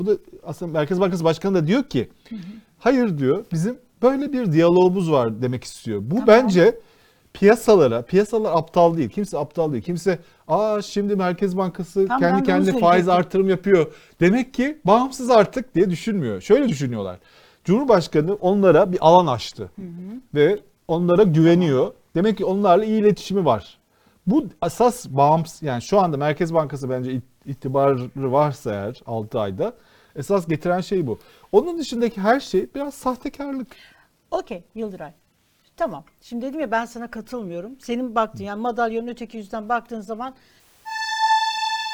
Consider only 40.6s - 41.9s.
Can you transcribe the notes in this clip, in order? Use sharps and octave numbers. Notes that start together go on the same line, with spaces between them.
A5